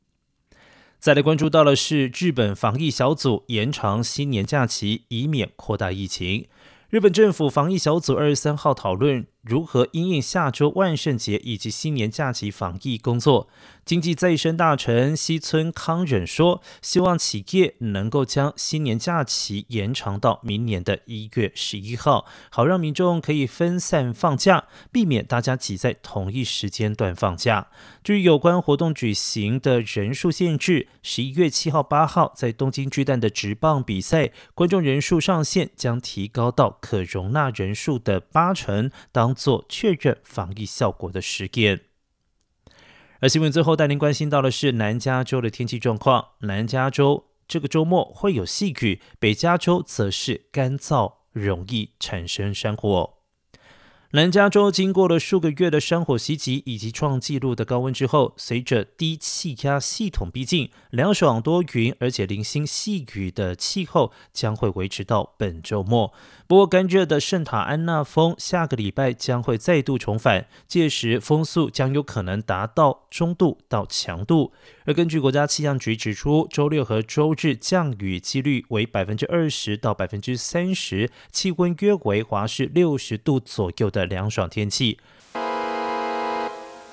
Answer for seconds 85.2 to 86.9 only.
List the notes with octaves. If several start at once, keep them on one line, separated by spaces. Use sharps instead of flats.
A#3 E4 G#4 B4 C5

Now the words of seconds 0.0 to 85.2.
再来关注到的是，日本防疫小组延长新年假期，以免扩大疫情。日本政府防疫小组二十三号讨论。如何因应下周万圣节以及新年假期防疫工作？经济再生大臣西村康稔说：“希望企业能够将新年假期延长到明年的一月十一号，好让民众可以分散放假，避免大家挤在同一时间段放假。至于有关活动举行的人数限制，十一月七号、八号在东京巨蛋的直棒比赛，观众人数上限将提高到可容纳人数的八成。当做确认防疫效果的实验。而新闻最后带您关心到的是南加州的天气状况。南加州这个周末会有细雨，北加州则是干燥，容易产生山火。南加州经过了数个月的山火袭击以及创纪录的高温之后，随着低气压系统逼近，凉爽多云而且零星细雨的气候将会维持到本周末。不过，干热的圣塔安娜风下个礼拜将会再度重返，届时风速将有可能达到中度到强度。而根据国家气象局指出，周六和周日降雨几率为百分之二十到百分之三十，气温约为华氏六十度左右的凉爽天气。